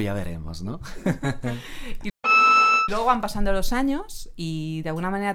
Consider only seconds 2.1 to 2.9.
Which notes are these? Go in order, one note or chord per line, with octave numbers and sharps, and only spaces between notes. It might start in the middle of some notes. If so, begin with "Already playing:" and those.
E6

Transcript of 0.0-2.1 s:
ya veremos, ¿no? Y